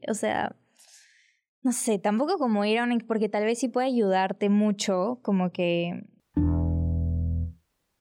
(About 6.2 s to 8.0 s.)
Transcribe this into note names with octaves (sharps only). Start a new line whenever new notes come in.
E1 E2 D4